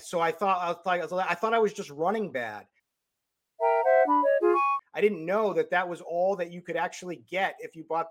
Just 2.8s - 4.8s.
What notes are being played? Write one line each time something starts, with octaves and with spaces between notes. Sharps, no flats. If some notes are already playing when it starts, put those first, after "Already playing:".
A#4 E5 G5 A#5
C5 E5 F#5
D4 B5
C#5 D#5
F4 G#4
G#5 C#6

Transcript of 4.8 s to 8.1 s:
I didn't know that that was all that you could actually get if you bought